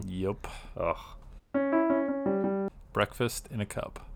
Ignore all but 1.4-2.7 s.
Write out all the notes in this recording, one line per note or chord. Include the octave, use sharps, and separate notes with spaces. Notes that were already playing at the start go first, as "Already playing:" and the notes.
C#4
E4
C#4
C#4
G3
G3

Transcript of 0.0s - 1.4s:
Yep. Oh,